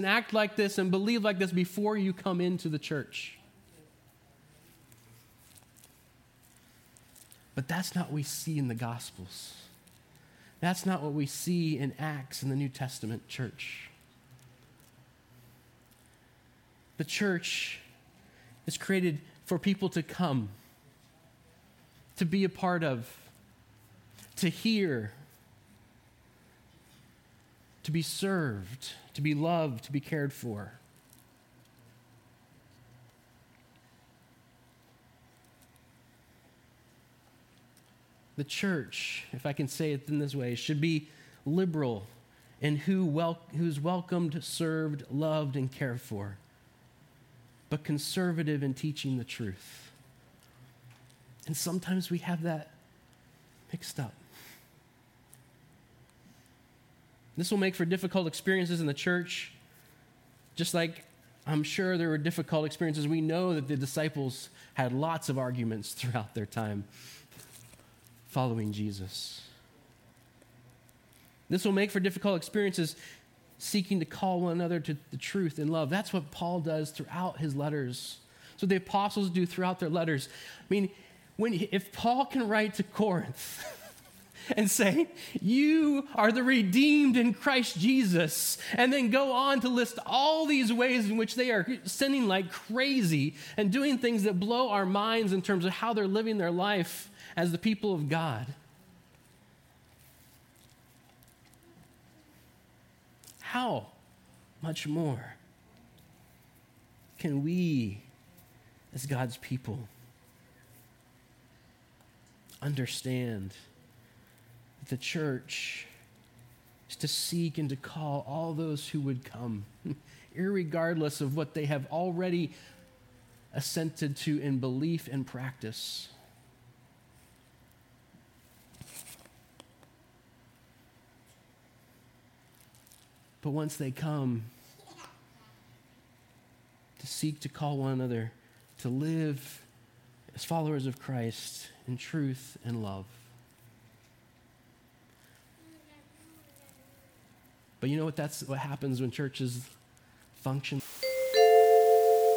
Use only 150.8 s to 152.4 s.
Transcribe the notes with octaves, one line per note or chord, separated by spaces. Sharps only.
C5
A4 C5 F5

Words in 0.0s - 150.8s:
and act like this and believe like this before you come into the church. But that's not what we see in the gospels. That's not what we see in acts in the new testament church. The church is created for people to come to be a part of, to hear, to be served, to be loved, to be cared for. The church, if I can say it in this way, should be liberal in who wel- who's welcomed, served, loved, and cared for, but conservative in teaching the truth. And sometimes we have that mixed up. This will make for difficult experiences in the church, just like I'm sure there were difficult experiences. We know that the disciples had lots of arguments throughout their time following Jesus. This will make for difficult experiences seeking to call one another to the truth in love. That's what Paul does throughout his letters. So the apostles do throughout their letters. I mean, when, if Paul can write to Corinth and say, You are the redeemed in Christ Jesus. And then go on to list all these ways in which they are sinning like crazy and doing things that blow our minds in terms of how they're living their life as the people of God. How much more can we, as God's people, understand that the church is to seek and to call all those who would come, regardless of what they have already assented to in belief and practice. But once they come, to seek to call one another to live as followers of Christ in truth and love. But you know what? That's what happens when churches function